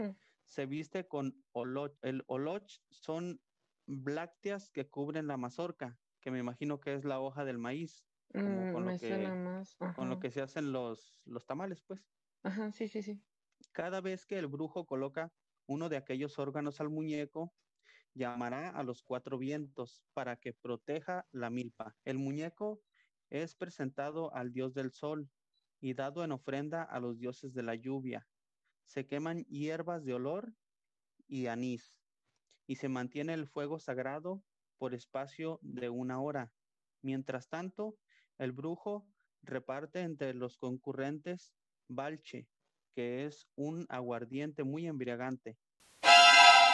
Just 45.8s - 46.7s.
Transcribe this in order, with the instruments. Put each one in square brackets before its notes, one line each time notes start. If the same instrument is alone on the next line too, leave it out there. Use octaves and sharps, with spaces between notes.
[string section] F5 G5 G#5 B5 E6 F6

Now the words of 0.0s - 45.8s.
Se viste con oloch. El oloch son blácteas que cubren la mazorca, que me imagino que es la hoja del maíz, como Mm, con lo me que- suena más. con lo Ajá. que se hacen los, los tamales, pues. Ajá, sí, sí, sí. Cada vez que el brujo coloca uno de aquellos órganos al muñeco, llamará a los cuatro vientos para que proteja la milpa. El muñeco es presentado al dios del sol y dado en ofrenda a los dioses de la lluvia. Se queman hierbas de olor y anís y se mantiene el fuego sagrado por espacio de una hora. Mientras tanto, el brujo reparte entre los concurrentes balche, que es un aguardiente muy embriagante,